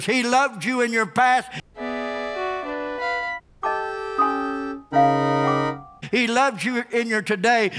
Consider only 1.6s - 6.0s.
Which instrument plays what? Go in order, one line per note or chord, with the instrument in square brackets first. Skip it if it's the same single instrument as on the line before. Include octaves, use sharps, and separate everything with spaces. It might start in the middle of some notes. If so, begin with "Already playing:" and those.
[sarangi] B3 [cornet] G#4 [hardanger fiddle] D5 E5
[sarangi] F#4
[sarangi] D4 [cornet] B4
[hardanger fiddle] F5 [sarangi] B5
[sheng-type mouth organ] G4 A4 G5 [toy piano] D#5 A5 D6
[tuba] C#4 [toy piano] G#5 C6 D#6
[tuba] C#3 [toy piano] C#4 F5 [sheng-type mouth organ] D#4 A#4 B5
[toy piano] F#5 G5 D6